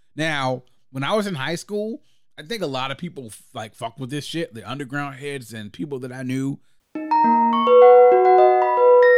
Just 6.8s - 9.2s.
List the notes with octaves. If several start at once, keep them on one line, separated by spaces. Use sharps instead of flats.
D#4
A#5
A#3
C#6
B4
F#5
F#4
F#5
D#5
B5
B4
A#6